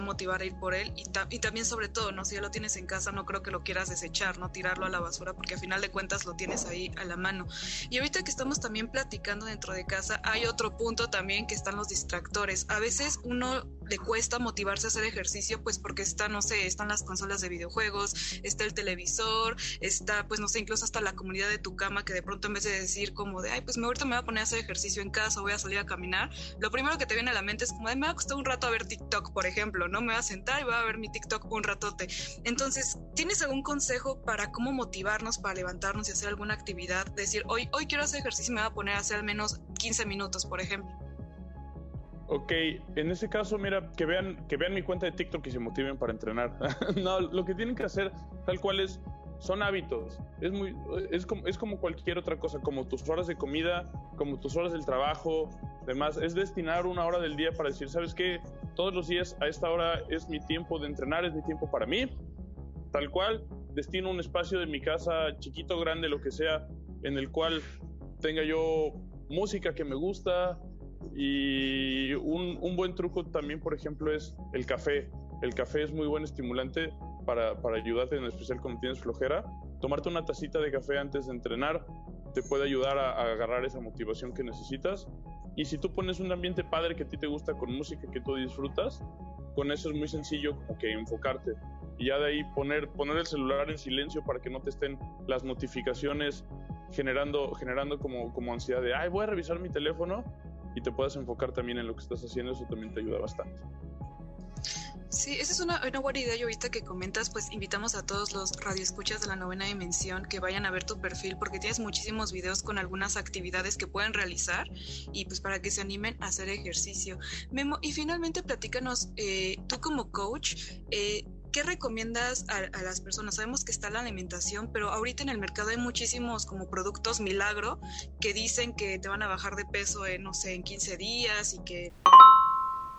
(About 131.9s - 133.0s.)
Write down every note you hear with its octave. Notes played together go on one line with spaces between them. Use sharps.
C#6
C6
E6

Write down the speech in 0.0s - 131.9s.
a motivar a ir por él y, ta y, también sobre todo, ¿no? Si ya lo tienes en casa, no creo que lo quieras desechar, no tirarlo a la basura, porque a final de cuentas lo tienes ahí a la mano. Y ahorita que estamos también platicando dentro de casa, hay otro punto también que están los distractores. A veces uno le cuesta motivarse a hacer ejercicio, pues porque está, no sé, están las consolas de videojuegos, está el televisor, está, pues no sé, incluso hasta la comunidad de tu cama que de pronto en vez de decir como de, ay, pues ahorita me voy a poner a hacer ejercicio en casa, voy a salir a caminar, lo primero que te viene a la mente es como, de, me va a costar un rato a ver TikTok, por ejemplo, ¿no? Me voy a sentar y voy a ver mi TikTok un ratote. Entonces, ¿tienes algún consejo para cómo motivarnos, para levantarnos y hacer alguna actividad? Decir, hoy, hoy quiero hacer ejercicio y me voy a poner a hacer al menos 15 minutos, por ejemplo. Ok, en ese caso, mira, que vean, que vean mi cuenta de TikTok y se motiven para entrenar. no, lo que tienen que hacer tal cual es son hábitos. Es, muy, es, como, es como cualquier otra cosa, como tus horas de comida, como tus horas del trabajo, demás. Es destinar una hora del día para decir, ¿sabes qué? Todos los días a esta hora es mi tiempo de entrenar, es mi tiempo para mí. Tal cual, destino un espacio de mi casa, chiquito, grande, lo que sea, en el cual tenga yo música que me gusta. Y un, un buen truco también, por ejemplo, es el café. El café es muy buen estimulante para, para ayudarte, en especial cuando tienes flojera. Tomarte una tacita de café antes de entrenar te puede ayudar a, a, agarrar esa motivación que necesitas. Y si tú pones un ambiente padre que a ti te gusta con música que tú disfrutas, con eso es muy sencillo como que enfocarte. Y ya de ahí poner, poner el celular en silencio para que no te estén las notificaciones generando, generando como, como ansiedad de, ay, voy a revisar mi teléfono y te puedas enfocar también en lo que estás haciendo, eso también te ayuda bastante. Sí, esa es una, una, buena idea. Y ahorita que comentas, pues invitamos a todos los radioescuchas de la novena dimensión que vayan a ver tu perfil porque tienes muchísimos videos con algunas actividades que pueden realizar y pues para que se animen a hacer ejercicio. Memo, y finalmente platícanos, eh, tú como coach, eh, ¿qué recomiendas a, las personas? Sabemos que está la alimentación, pero ahorita en el mercado hay muchísimos como productos milagro que dicen que te van a bajar de peso en, no sé, en 15 días y que